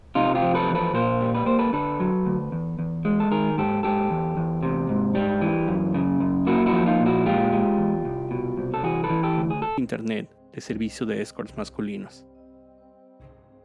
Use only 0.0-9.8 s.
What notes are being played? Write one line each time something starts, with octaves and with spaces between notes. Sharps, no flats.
C3 D#4 F4
F4 G4
F3
A4 B4
E2
A4 B4
A#2 A#4 C5
G3
B4
A#3 C5
A4 B4
D3 A4 B4
F#3
D2
E2
E2
G#3
A4
D#3 G#4 A#4
G#2 G4 A4
G#2 G4 A4
E2
E2
C3
G#2
G3
E3
F#2
C#3
F#2
A#3 E4 F#4
E4 F#4
F3
D#4 F4
A#2
E4 F#4
G#3 F4 G4
G#3
E2
C2
B2
C2
A4
E3 F#4 G#4
A4 B4
E3
G4 A4
D2
G#4
A4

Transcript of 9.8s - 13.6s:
internet de servicio de escorts masculinos.